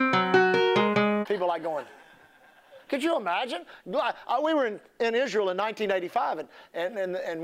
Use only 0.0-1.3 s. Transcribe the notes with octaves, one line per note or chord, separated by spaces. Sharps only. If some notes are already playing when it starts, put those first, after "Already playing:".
Already playing: C4
F#3
F#4
A#4
G#3
G#3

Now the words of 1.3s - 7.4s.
people like going, could you imagine? Uh, we were in, in Israel in 1985, and, and, and, and